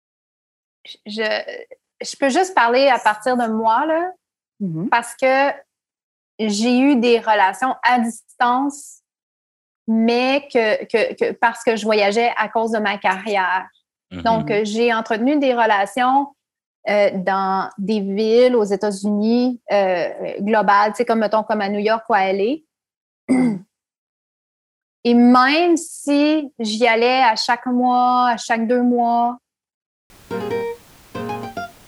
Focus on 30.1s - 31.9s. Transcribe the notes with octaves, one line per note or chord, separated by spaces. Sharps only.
A#2 G3 C4 A#4
G#4
A#4
A#2 G#3 C4 C5
G#5
G5
F5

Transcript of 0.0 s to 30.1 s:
je, je peux juste parler à partir de moi, là, Mhm. parce que j'ai eu des relations à distance, mais que, que, que parce que je voyageais à cause de ma carrière. Mhm. Donc, euh, j'ai entretenu des relations euh, dans des villes aux États-Unis euh, globales, tu sais, comme mettons comme à New York ou à LA. Et même si j'y allais à chaque mois, à chaque deux mois,